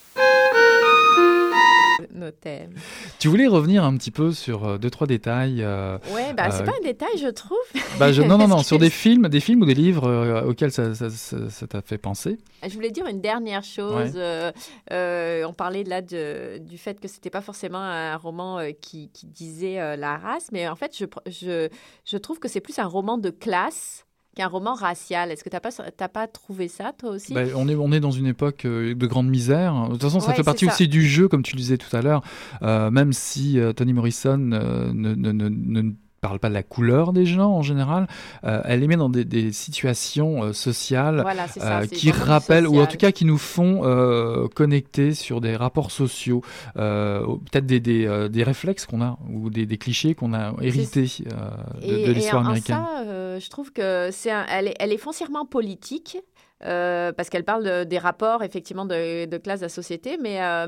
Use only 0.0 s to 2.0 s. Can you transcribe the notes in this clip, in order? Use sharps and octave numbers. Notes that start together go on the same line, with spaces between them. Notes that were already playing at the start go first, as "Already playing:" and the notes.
C5 G#5
A#4 F#6
D#6
F4
A#5 B5